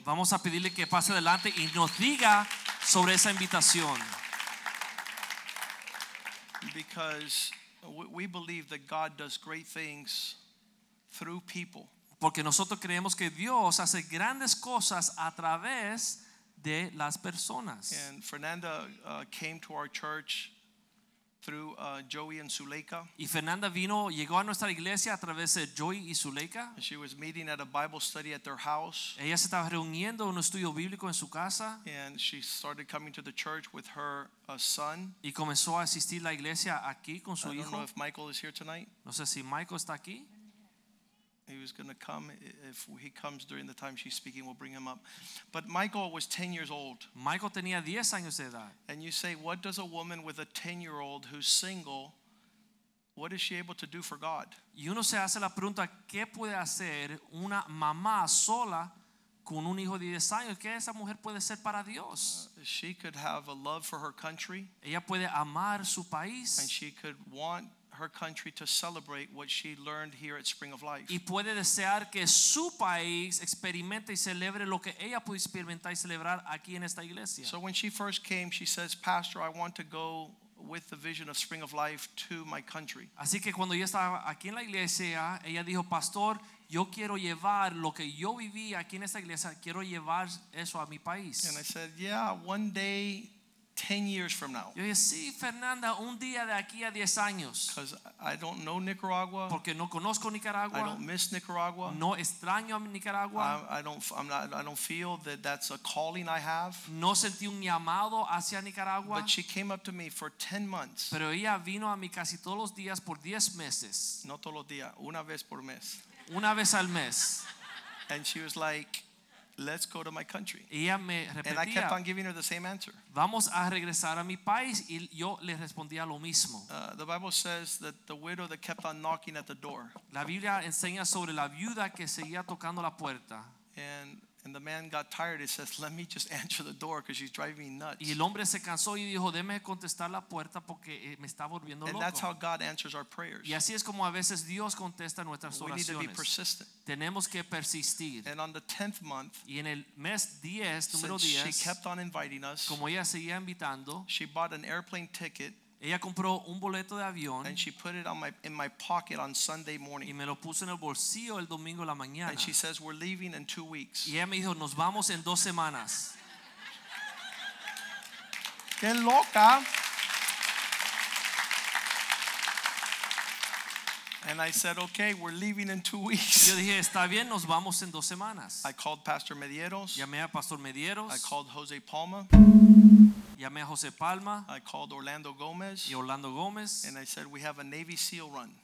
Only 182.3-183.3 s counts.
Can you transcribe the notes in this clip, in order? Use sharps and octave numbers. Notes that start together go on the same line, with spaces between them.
G#3 A3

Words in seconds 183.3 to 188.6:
llamé a José Palma I called Orlando Gomez. y Orlando Gómez. And I said, we have a Navy SEAL run.